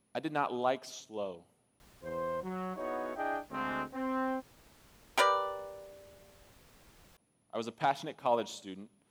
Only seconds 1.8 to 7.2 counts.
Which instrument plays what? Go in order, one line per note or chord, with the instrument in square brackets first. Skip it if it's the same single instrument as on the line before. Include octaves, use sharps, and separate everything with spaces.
[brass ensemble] E2 C5
F#3
B3 D#4 E4 F#4 G#4 C#5
D4 E4 G#4 D#5 G5
D2 G#3 C4
C4
[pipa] G4 A#4 B4 D5